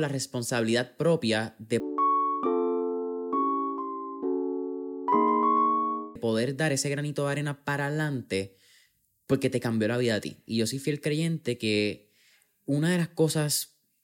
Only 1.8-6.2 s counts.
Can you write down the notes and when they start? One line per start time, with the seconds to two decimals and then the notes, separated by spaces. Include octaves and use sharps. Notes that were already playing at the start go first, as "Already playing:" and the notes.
Already playing: D4 F#4 A4
1.98 C#6
2.43 C4 F4 A4 D6
3.33 C#4 E4 G4 C#6
3.78 C6
4.22 C#4 F#4 A4
5.08 B5
5.12 A#3 D#4 G#4 C6
5.28 C6
5.43 C#6
5.57 C#6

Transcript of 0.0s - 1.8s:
la responsabilidad propia de